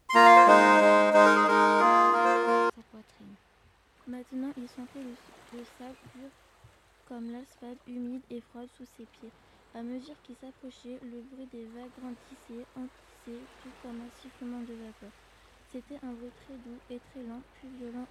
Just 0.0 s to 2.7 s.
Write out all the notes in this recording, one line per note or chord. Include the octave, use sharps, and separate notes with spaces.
C6
A#3 F4 A#5
F5
C5
G#3 D#4 C5
G#3 D#4
G#3 D#4 C5
A#4
G#4
G#3 D#4 A#4
A#3 F4 G#4
A#3 F4 A#4
C5
A#4
A#3 F4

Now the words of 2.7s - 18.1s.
sa poitrine. Maintenant, il sentait le, sable dur comme l'asphalte humide et froide sous ses pieds. À mesure qu'il s'approchait, le bruit des vagues grandissait, emplissait, tout comme un sifflement de vapeur. C'était un bruit très doux et très lent, plus violent